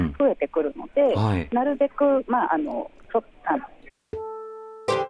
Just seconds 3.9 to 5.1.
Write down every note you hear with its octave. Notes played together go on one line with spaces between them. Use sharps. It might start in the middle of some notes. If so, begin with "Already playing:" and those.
A4
E2 D3 G4 C5